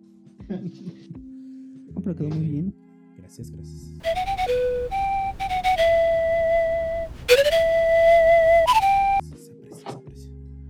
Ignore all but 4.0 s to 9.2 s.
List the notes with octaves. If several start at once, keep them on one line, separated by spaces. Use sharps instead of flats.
E5
F#5
G5
F#5
B4
G5
G5
F#5
F#5
E5
B4
C#5
D5
E5
B5
A5
G5